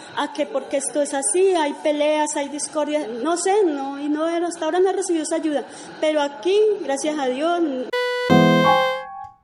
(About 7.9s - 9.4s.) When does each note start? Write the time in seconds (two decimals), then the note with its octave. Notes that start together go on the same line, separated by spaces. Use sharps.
7.93 B4
8.29 E3 G#3 B3 C5
8.64 G5 G#5 C#6